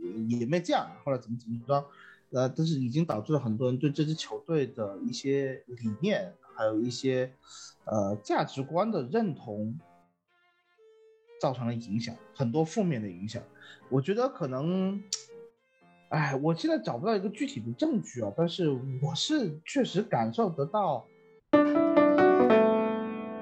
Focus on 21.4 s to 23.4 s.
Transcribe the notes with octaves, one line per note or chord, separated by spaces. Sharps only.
D4
E4
D4
F#4
B3
A3